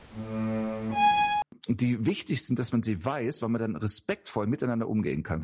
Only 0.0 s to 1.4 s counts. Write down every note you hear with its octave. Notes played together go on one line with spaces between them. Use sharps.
A2
G#5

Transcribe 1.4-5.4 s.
die wichtig sind, dass man sie weiß, weil man dann respektvoll miteinander umgehen kann.